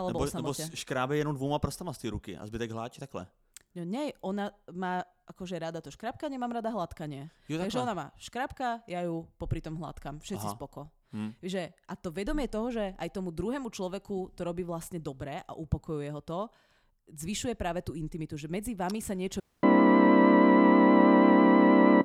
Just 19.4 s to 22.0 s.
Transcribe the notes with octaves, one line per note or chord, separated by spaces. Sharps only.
G3 A#3 C4 D4 E4 B5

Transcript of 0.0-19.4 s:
alebo nebo osamote. škrábe jenom dvouma prstama z té ruky a zbytek hláči takhle. No nie, ona má akože rada to škrapkanie, mám rada hladkanie. Jo, Takže ona má škrapka, ja ju popri tom hladkám. Všetci Aha. spoko. Hm. Že, a to vedomie toho, že aj tomu druhému človeku to robí vlastne dobre a upokojuje ho to, zvyšuje práve tú intimitu, že medzi vami sa niečo